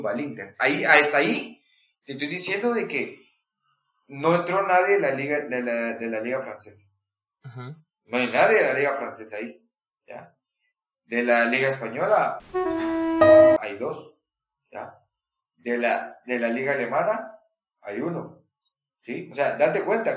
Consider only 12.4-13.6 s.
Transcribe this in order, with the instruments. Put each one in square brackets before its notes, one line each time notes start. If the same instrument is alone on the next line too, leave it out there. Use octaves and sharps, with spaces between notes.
[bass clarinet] F#4
E4
[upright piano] D#5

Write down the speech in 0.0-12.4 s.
va el Inter. Ahí, hasta ahí te estoy diciendo de que no entró nadie de la liga, de la, liga francesa. No hay nadie de la liga francesa ahí. ¿ya? De la liga española